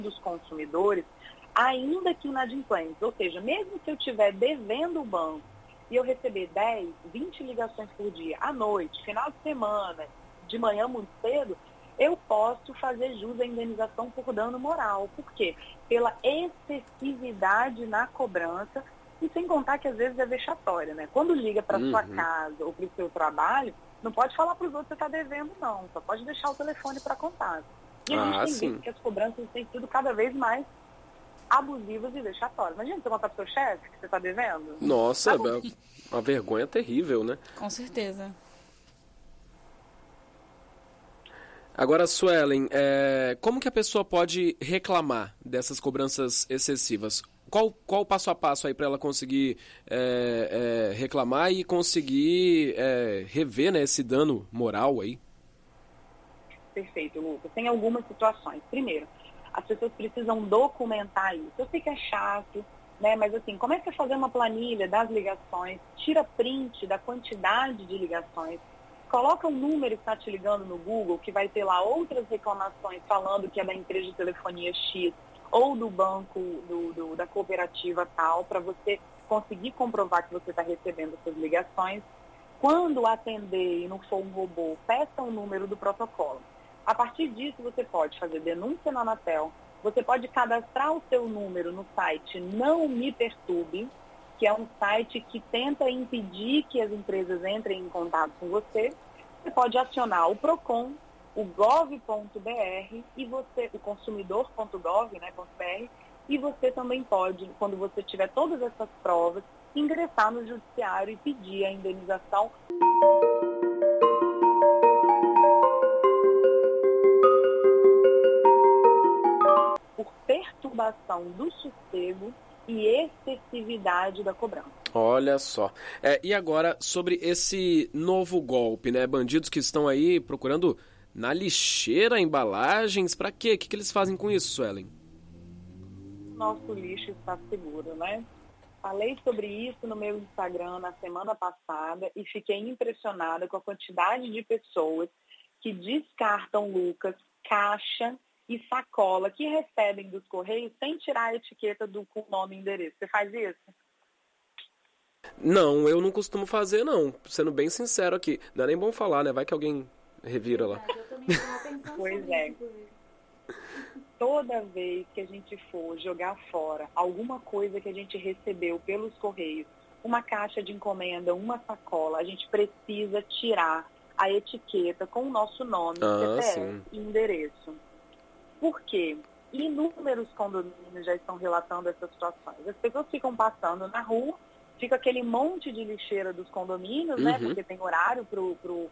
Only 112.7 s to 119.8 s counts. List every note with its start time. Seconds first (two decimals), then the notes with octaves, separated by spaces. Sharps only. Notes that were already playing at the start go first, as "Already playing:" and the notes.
Already playing: F4
112.81 F4 A#5
113.02 D5
113.22 A#4
113.42 F4
113.62 F4
113.82 D5
114.01 A#4 C6
114.22 F4
114.42 F4 A#5
114.62 D5
114.83 A#4 A#5
115.03 F4
115.09 G#5
115.23 F4
115.36 A#5
115.43 D5
115.63 C5 C6
115.82 C5
116.04 G4 C6
116.24 G4
116.44 C5
116.64 C5
116.84 G4
117.04 G4
117.23 C5 D#6
117.44 C5
117.64 G4
117.84 G4
118.04 C5
118.24 C5
118.44 G4 A#5
118.64 G4
118.84 A#4 A#5
119.04 F4
119.24 F4 G#5
119.41 D#6
119.45 D5 D6
119.57 C6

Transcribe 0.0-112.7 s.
dos consumidores, ainda que inadimplentes. Ou seja, mesmo que eu estiver devendo o banco e eu receber 10, 20 ligações por dia, à noite, final de semana, de manhã muito cedo, eu posso fazer jus à indenização por dano moral. Por quê? Pela excessividade na cobrança e sem contar que às vezes é vexatória, né? Quando liga para sua Uhum. casa ou para o seu trabalho, não pode falar para os outros que você está devendo, não. Só pode deixar o telefone para contato. E a Ah, gente tem sim. visto que as cobranças têm sido cada vez mais abusivas e vexatórias. Imagina você contar para o seu chefe que você está devendo. Nossa, Tá é uma vergonha terrível, né? Com certeza. Agora, Suelen, é, como que a pessoa pode reclamar dessas cobranças excessivas? Qual, qual o passo a passo aí para ela conseguir é, é, reclamar e conseguir é, rever né, esse dano moral aí? Perfeito, Lucas. Tem algumas situações. Primeiro, as pessoas precisam documentar isso. Eu sei que é chato, né? Mas assim, comece a fazer uma planilha das ligações, tira print da quantidade de ligações, coloca o número que está te ligando no Google, que vai ter lá outras reclamações falando que é da empresa de telefonia X ou do banco, do, do- da cooperativa tal, para você conseguir comprovar que você está recebendo essas ligações. Quando atender e não for um robô, peça o número do protocolo. A partir disso, você pode fazer denúncia na Anatel, você pode cadastrar o seu número no site Não Me Perturbe, que é um site que tenta impedir que as empresas entrem em contato com você. Você pode acionar o PROCON, o gov.br e você, o consumidor.gov, né, e você também pode, quando você tiver todas essas provas, ingressar no judiciário e pedir a indenização